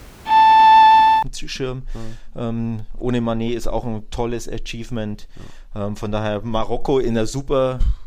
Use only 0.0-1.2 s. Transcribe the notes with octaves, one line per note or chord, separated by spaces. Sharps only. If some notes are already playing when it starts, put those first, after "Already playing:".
A5